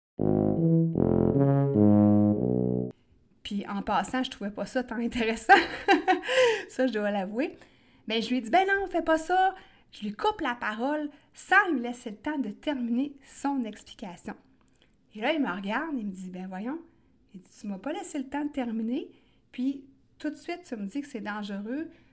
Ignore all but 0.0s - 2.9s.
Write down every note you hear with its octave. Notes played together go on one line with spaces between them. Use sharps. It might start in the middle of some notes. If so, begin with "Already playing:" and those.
G#1
E3
F1
C#3
G#2
B1